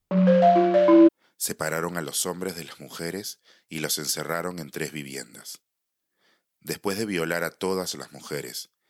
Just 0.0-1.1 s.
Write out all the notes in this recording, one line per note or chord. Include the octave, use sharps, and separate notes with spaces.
F#3
C5
F5
F4
D5
E4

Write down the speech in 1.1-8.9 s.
separaron a los hombres de las mujeres y los encerraron en tres viviendas. Después de violar a todas las mujeres,